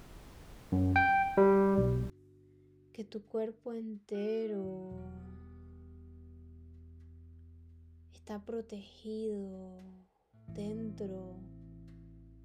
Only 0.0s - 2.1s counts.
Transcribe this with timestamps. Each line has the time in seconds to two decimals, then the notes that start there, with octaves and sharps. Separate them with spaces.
0.72 F#2
0.96 G5
1.37 G3
1.78 B1